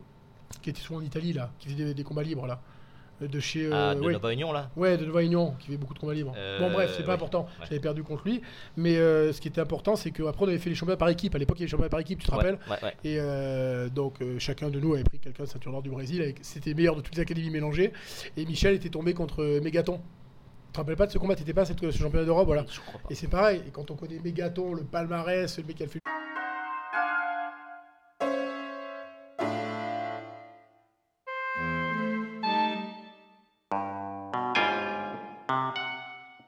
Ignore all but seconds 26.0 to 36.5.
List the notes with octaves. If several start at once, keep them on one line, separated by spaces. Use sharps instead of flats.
C#4 D#4 A#5
C5 F#5
D4 F5 F#5 G#5
C#4 C5 C#5 E5
A2 D4 F4 E5
C5
E2
A3
G3 A3 D#4 A5
G2
B2
G1 G#2 G3 F4 G5 G#5
C3
F#5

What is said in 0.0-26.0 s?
qui était souvent en Italie, là, qui faisait des, des combats libres, là. Euh, De chez. Ah, euh, de ouais. Nova Union là? Ouais, de Nova Union, qui fait beaucoup de combats libres. Euh, bon, bref, c'est pas important. Ouais. J'avais perdu contre lui. Mais ce qui était important, c'est qu'après, on avait fait les championnats par équipe. À l'époque, il y avait les championnats par équipe, tu te rappelles? Et donc, chacun de nous avait pris quelqu'un de ceinture noire du Brésil. C'était meilleur de toutes les académies mélangées. Et Michel était tombé contre Mégaton. Tu te rappelles pas de ce combat T'étais pas à cette- ce championnat d'Europe voilà. Et c'est pareil, et quand on connaît Mégaton, le palmarès, le mec qui a fait